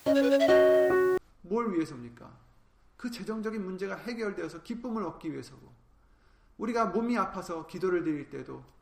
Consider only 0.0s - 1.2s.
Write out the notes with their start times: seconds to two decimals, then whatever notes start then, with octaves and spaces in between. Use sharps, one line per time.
0.06 C#4 D#5
0.15 C#5
0.23 B4
0.30 C#5
0.40 E5
0.48 F#4 D#5
0.90 F#4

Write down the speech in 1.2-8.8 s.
뭘 위해서입니까? 그 재정적인 문제가 해결되어서 기쁨을 얻기 위해서고 우리가 몸이 아파서 기도를 드릴 때도